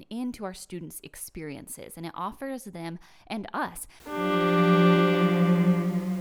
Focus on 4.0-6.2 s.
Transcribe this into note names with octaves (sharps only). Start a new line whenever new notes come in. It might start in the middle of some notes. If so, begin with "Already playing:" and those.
F3 F#3 D4 G4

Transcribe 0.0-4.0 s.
into our students' experiences, and it offers them and us